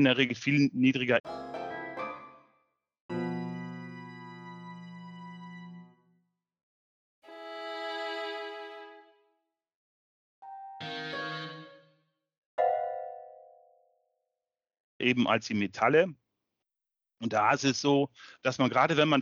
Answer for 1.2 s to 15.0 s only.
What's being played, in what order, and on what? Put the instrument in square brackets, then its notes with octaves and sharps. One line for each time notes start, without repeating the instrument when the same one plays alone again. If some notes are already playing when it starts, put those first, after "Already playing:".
[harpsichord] C#2 C3 A#3 [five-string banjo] E4 E5 G#5
[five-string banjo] F3 A4 E5 [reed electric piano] G5 G6
[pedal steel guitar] E4
[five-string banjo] A3 C#5 B5 [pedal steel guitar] D4 [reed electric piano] C5 D6 D#6
[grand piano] B2 [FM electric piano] F3 [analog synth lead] B5
[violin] E4 G#4
[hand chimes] G5 A#5
[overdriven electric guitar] D#3 [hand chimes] C4 F5
[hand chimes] B4 [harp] C#5
[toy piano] B4 C5 D#5 F5 F#5 B5